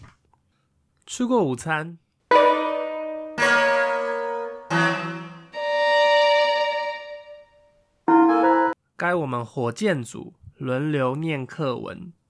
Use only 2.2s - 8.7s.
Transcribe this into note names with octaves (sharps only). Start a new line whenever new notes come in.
D#4 B4 D5
A#3 B3 C#5
E3 F#3 C4
D5 A#5
E4 F4
A#3 A4 G#5
B4 C5 A#5